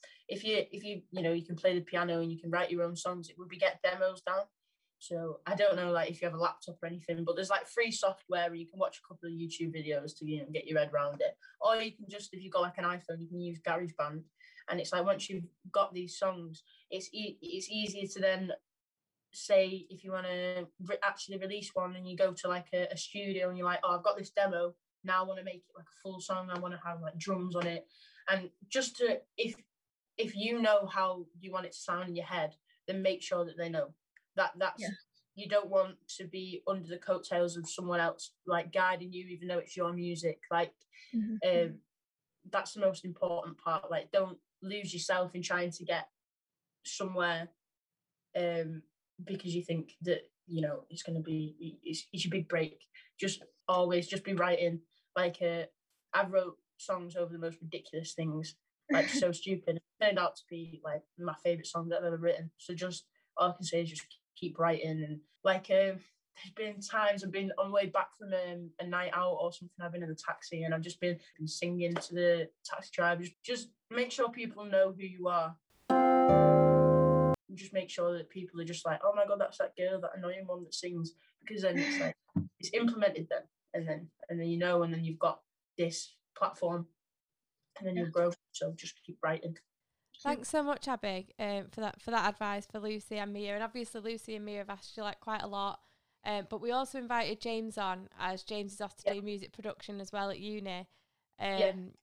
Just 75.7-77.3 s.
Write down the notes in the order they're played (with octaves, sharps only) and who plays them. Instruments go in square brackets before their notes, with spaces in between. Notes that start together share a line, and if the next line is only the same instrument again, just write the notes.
[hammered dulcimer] C4 F4
[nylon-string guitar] D#2 G#3 D5